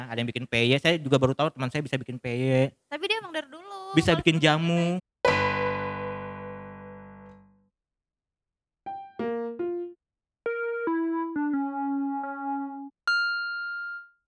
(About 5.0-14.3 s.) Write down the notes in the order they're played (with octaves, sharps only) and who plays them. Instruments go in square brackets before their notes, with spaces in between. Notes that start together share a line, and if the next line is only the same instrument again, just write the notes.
[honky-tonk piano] G1 B4
[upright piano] G5
A#3
F4
[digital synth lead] A#4
E4
D4
C#4
C#4
[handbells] F6